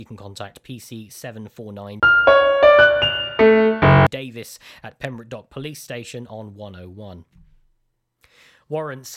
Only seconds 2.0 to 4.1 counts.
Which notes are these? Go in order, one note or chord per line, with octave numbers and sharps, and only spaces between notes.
F6
C#5
D5
F#6
F7
A3
F#1